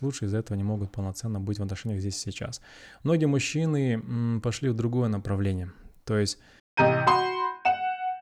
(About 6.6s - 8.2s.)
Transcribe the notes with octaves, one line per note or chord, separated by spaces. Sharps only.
A1 C3 D#5 A#5 G6 D#7
F#4 B5 C6
F#5 E7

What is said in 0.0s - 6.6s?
лучше, из-за этого не могут полноценно быть в отношениях здесь сейчас. Многие мужчины пошли в другое направление, то есть